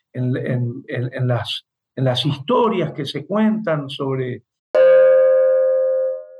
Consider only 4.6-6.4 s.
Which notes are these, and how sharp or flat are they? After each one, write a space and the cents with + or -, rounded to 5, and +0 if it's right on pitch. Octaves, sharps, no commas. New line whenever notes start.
C5 +0 D#5 -35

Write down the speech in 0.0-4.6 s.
en, las, en las historias que se cuentan sobre,